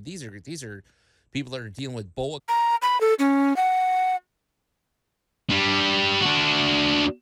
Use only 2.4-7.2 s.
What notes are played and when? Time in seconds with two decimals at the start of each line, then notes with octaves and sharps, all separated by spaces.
2.48 A#5
2.82 B5
3.01 A4
3.19 C#4
3.56 F#5
5.50 G3 D4
6.21 D4 F#4